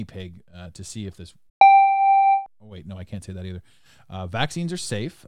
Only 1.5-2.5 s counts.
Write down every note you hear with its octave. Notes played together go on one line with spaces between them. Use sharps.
G5